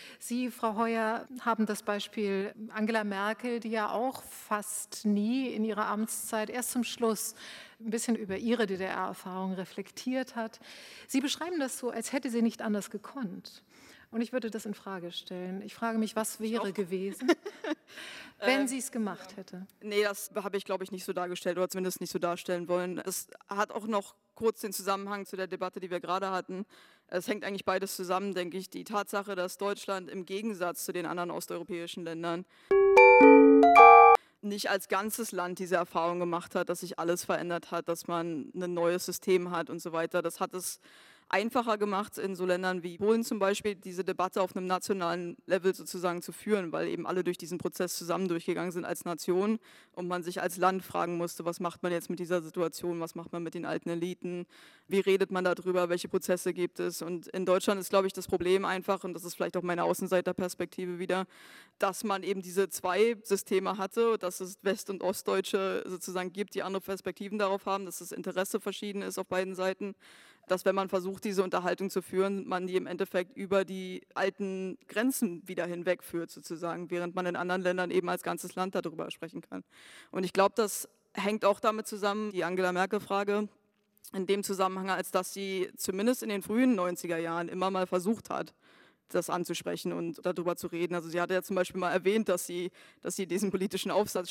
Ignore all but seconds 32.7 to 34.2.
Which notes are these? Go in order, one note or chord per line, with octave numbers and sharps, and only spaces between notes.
G4
B4 A5 D7
C#4 A4
F5
A#4 G5 G#5 D6 D7